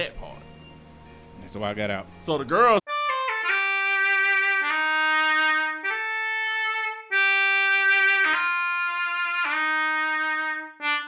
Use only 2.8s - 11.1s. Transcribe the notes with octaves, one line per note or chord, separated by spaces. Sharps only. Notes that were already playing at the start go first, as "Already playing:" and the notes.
D5
C5
A4
F4
G4
D4
D#4
G4
A4
G4
D#4
F4
D4
D#4
D4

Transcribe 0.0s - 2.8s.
that part. That's why I got out. So the girl